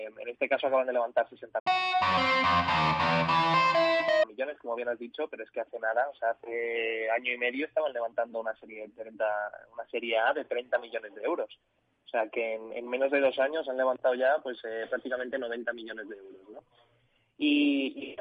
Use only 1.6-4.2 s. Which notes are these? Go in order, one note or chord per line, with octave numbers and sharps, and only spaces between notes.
F#4
F#2
C4
F2
D#2
E2
E3
C5
E4
D#5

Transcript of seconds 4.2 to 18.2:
millones, como bien has dicho, pero es que hace nada, o sea, hace año y medio estaban levantando una serie, de una serie A de 30 millones de euros. O sea, que en, menos de dos años han levantado ya pues eh, prácticamente 90 millones de euros, ¿no? Y,